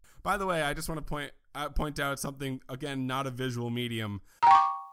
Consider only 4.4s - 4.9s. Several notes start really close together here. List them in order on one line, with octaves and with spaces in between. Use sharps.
A#5 G5 C#6 D6